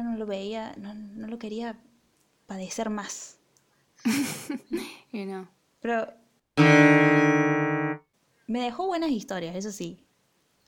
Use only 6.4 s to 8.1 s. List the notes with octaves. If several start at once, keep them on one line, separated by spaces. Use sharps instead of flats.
D3 D#3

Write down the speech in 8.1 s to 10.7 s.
me dejó buenas historias, eso sí.